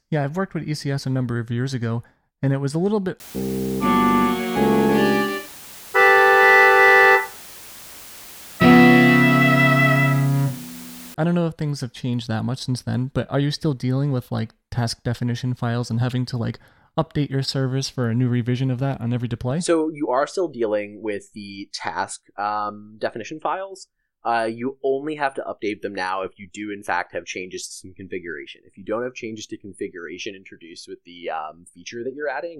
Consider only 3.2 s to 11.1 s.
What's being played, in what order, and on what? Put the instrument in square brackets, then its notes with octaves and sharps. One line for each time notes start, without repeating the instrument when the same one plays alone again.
[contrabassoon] C2
[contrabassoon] G1 [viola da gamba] F#3 A#3 [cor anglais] D4
[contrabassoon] C#2 [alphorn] A3 [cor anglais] G#5
[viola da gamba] D4 G4 D5
[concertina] G4 A4 B4 A5 B5
[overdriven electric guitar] C#3 [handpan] F3 B3 [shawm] E5